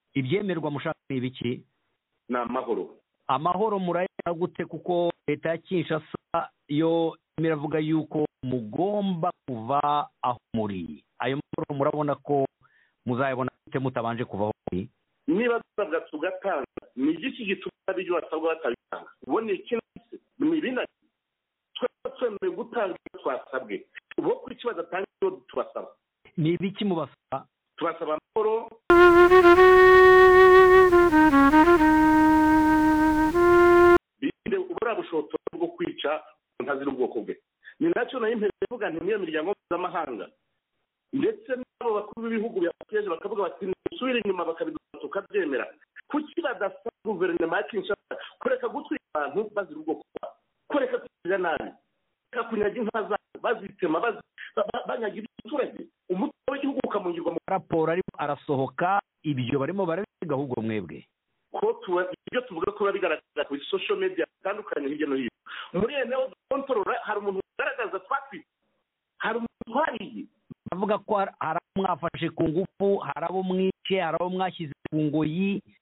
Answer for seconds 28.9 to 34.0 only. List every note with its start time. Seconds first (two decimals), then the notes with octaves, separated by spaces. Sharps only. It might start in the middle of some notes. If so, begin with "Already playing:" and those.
Already playing: F4
29.29 F#4
29.42 F4
29.56 F#4
30.91 F4
31.11 D#4
31.31 C#4
31.51 D#4
31.65 F4
31.78 D#4
33.33 F4